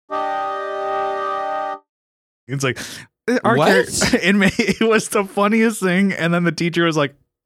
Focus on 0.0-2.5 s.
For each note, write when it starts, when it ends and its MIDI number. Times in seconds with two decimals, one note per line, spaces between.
0.11 1.73 62
0.11 1.73 67
0.11 1.73 75